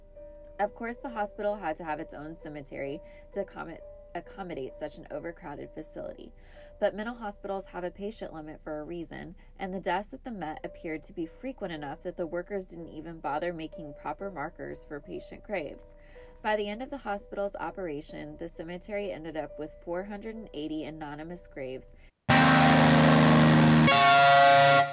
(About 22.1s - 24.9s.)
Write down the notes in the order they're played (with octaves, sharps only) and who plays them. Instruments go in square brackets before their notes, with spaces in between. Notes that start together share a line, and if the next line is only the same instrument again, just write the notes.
[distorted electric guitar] D#2 C4
C#5 F5